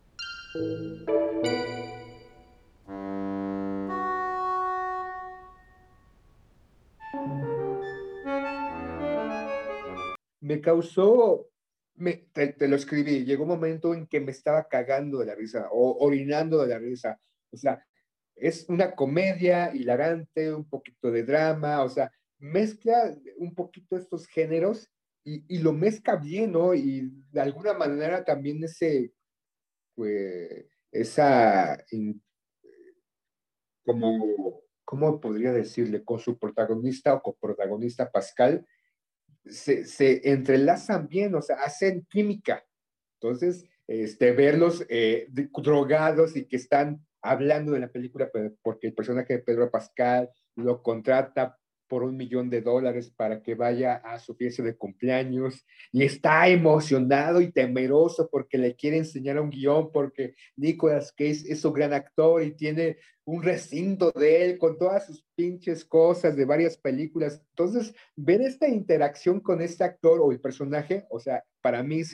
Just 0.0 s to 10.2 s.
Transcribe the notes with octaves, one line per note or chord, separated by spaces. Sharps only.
F6 G6
A2 E3
E4 A4 D5
A#2 B3 F#5 B5 D7
G2
F#4
A5
C#4
C#3
A#4
G4
A6
C#4
A5
E2
D4
A3
G#5
C#5
G#4
F#2
D6